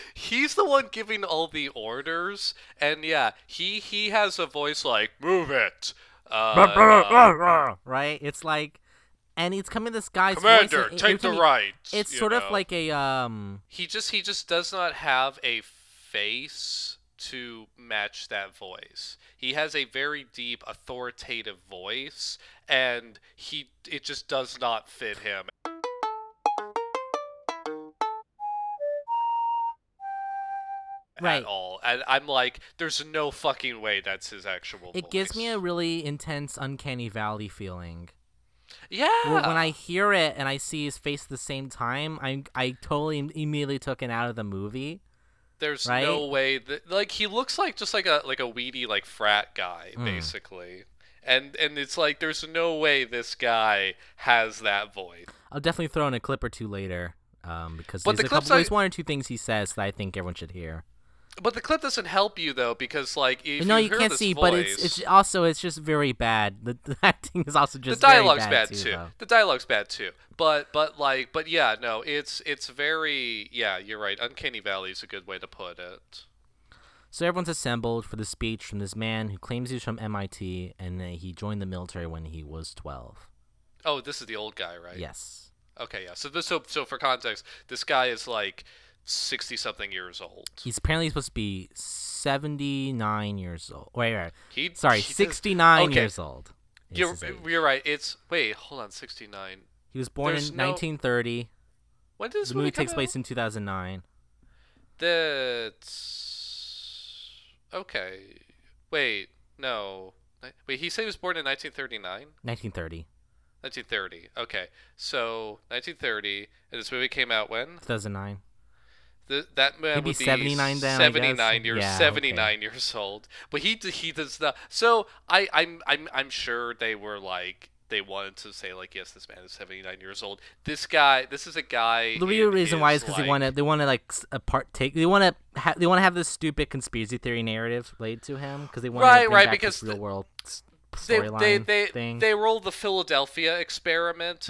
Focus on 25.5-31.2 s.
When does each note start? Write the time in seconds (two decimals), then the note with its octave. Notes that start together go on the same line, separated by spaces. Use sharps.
25.65 E4
25.84 B4
26.03 A4
26.46 G#5
26.58 G#3
26.76 A#4
26.95 C5
27.14 D5
27.49 E4
27.66 D#3
28.01 A4
28.40 G#5
28.79 D5
29.08 A#5
30.00 G5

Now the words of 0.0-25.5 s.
He's the one giving all the orders, and yeah, he he has a voice like "Move it." Uh, right? It's like and it's coming this guy's Commander, and every take the he- right. It's sort of like a um he just he just does not have a face to match that voice. He has a very deep authoritative voice and he it just does not fit him